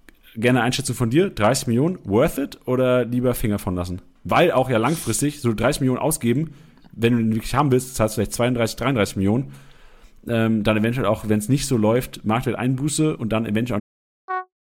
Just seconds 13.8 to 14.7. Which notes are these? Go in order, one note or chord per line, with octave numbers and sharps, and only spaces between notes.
F#4